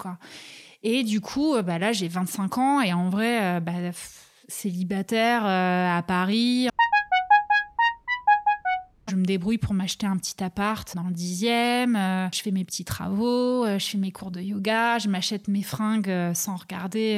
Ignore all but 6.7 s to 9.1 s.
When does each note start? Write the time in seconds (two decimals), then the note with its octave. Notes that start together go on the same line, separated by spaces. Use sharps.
6.79 A#5
6.92 G#5
7.12 F#5
7.30 G#5
7.50 G#5
7.79 A#5
8.08 B5
8.27 G#5
8.46 G#5
8.65 F#5